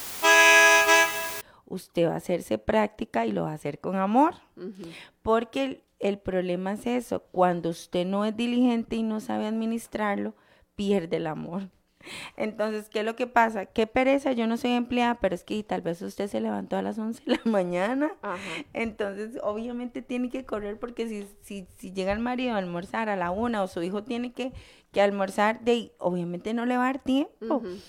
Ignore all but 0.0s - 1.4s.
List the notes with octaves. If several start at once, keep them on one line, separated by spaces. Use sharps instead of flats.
E4 G#4
E4 G#4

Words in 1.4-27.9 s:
usted va a hacerse práctica y lo va a hacer con amor. Porque el, el problema es eso, cuando usted no es diligente y no sabe administrarlo, pierde el amor. Entonces, ¿qué es lo que pasa? Qué pereza, yo no soy empleada, pero es que tal vez usted se levantó a las 11 de la mañana. Ajá. Entonces, obviamente tiene que correr porque si, si, si llega el marido a almorzar a la una o su hijo tiene que, que almorzar, de obviamente no le va a dar tiempo.